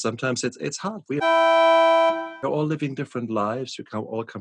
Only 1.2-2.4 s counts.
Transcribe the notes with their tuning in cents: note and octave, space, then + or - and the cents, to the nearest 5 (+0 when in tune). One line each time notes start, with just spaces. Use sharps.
E4 +0 G5 -10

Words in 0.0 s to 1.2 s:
sometimes it's it's hard. We